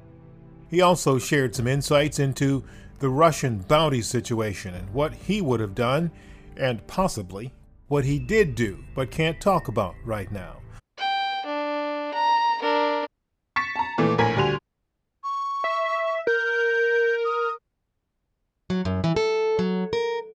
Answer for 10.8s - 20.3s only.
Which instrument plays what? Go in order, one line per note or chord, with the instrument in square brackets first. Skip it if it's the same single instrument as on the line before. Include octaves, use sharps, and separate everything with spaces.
[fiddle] G5
D4
A#5
D4 A#4
[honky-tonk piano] C#6 A6 B6 C#7 E7
A5 A#5
A#2 E3 A3
A#1 A2 A#4 G#5 G#6 B6
D2 G3 F#4 G#5 C6 F7
[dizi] C#6
[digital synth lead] E5
[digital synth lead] A#4 [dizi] G6
[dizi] D#6
[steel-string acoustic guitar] F#3
F#2
E3
A4
F#3
A#4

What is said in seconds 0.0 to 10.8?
He also shared some insights into the Russian bounty situation and what he would have done, and possibly what he did do but can't talk about right now.